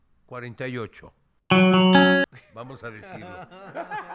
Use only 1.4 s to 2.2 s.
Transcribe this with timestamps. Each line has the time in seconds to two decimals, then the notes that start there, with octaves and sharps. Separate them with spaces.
1.51 F#3
1.74 F#3
1.95 C#4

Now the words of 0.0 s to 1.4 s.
48.